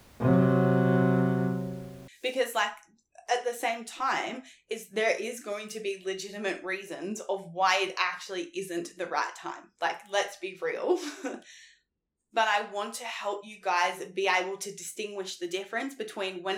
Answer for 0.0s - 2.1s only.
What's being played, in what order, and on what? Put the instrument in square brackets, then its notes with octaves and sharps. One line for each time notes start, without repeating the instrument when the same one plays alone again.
[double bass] C3 F#3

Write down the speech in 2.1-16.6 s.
Because, like, at the same time is there is going to be legitimate reasons of why it actually isn't the right time like let's be real but I want to help you guys be able to distinguish the difference between when